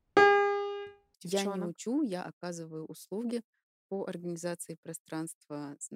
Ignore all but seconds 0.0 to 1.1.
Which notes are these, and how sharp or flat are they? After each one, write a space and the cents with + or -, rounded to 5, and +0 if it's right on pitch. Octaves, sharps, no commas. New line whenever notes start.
G#4 -45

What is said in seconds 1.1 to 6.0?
Я не девчонок? учу, я оказываю услуги по организации пространства.